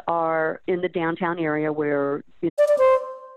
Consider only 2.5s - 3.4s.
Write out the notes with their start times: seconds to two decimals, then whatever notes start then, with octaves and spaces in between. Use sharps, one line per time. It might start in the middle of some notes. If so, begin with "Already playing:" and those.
2.58 D5
2.68 D5
2.78 C5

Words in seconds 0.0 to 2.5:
are in the downtown area where, you